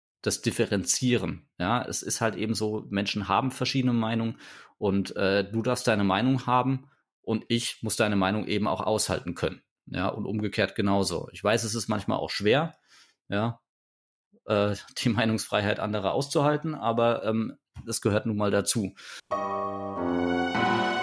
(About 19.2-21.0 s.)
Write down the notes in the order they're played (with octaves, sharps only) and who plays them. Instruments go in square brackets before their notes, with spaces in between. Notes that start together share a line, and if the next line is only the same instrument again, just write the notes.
[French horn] G2 [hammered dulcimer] G3 [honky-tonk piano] D#5 C#6
[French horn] F2 [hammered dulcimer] C3 F#3 C#4 [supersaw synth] F#5
[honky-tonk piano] A#1 A#2 [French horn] G3 [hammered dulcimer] B4 C5 E5